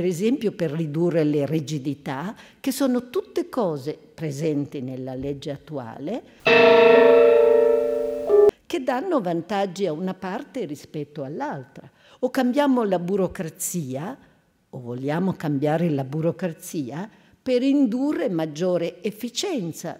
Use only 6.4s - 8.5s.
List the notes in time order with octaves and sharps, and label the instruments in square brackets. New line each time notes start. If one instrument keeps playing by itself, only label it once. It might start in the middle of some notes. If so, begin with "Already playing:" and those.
[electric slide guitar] A4 A#4 E5
[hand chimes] C4 D5
G4 G#4 E5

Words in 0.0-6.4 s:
esempio per ridurre le rigidità, che sono tutte cose presenti nella legge attuale